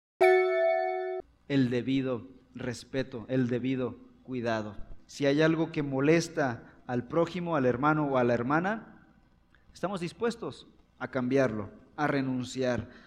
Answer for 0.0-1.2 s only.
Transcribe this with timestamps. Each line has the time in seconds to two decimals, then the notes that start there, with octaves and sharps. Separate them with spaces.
0.21 F#4 E5 F#5 A6 C#7